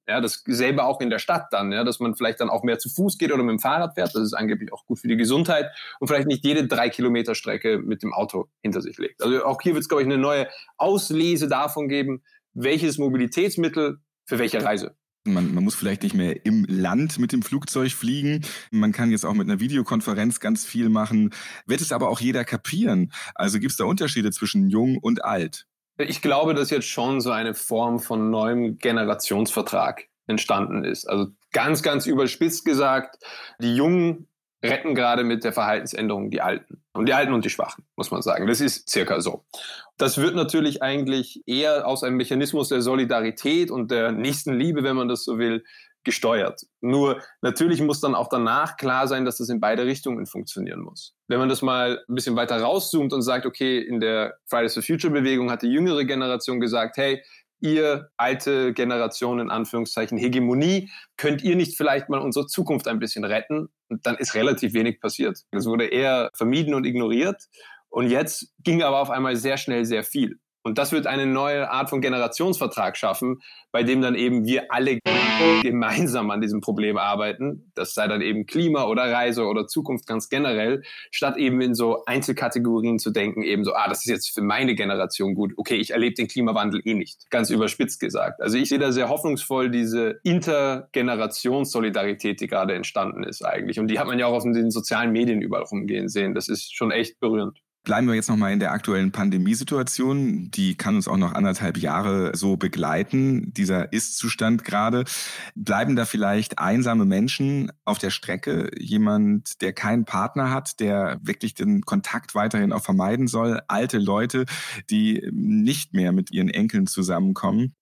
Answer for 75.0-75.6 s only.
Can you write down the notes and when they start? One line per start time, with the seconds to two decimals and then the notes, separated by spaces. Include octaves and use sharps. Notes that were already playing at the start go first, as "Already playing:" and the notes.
75.06 A2 F#3
75.14 B2
75.22 A2
75.40 E3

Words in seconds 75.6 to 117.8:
gemeinsam an diesem Problem arbeiten. Das sei dann eben Klima oder Reise oder Zukunft ganz generell, statt eben in so Einzelkategorien zu denken, eben so, ah, das ist jetzt für meine Generation gut. Okay, ich erlebe den Klimawandel eh nicht. Ganz überspitzt gesagt. Also ich sehe da sehr hoffnungsvoll diese Intergenerationssolidarität, die gerade entstanden ist eigentlich. Und die hat man ja auch auf den sozialen Medien überall rumgehen sehen. Das ist schon echt berührend. Bleiben wir jetzt nochmal in der aktuellen Pandemiesituation. Die kann uns auch noch anderthalb Jahre so begleiten, dieser Ist-Zustand gerade. Bleiben da vielleicht einsame Menschen auf der Strecke? Jemand, der keinen Partner hat, der wirklich den Kontakt weiterhin auch vermeiden soll? Alte Leute, die nicht mehr mit ihren Enkeln zusammenkommen?